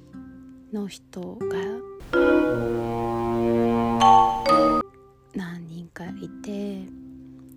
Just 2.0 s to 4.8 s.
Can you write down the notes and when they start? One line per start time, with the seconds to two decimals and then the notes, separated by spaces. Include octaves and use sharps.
2.13 C#4 D#4 F4 B4
2.51 A#2
4.00 G5 A5 C#6
4.46 E3 A#3 D#4 C#5 D#6